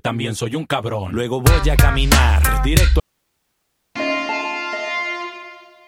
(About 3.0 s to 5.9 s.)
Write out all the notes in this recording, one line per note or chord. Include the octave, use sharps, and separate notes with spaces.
C#4 D#4 F4 D#5
A5
D#5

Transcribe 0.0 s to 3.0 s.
también soy un cabrón. Luego voy a caminar directo